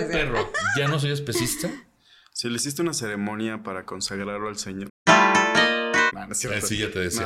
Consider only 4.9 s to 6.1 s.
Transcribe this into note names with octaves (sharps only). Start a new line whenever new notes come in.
G3 A3 E4 F4 A4
A4
A#3 D5 D#5
F#4 B4 C5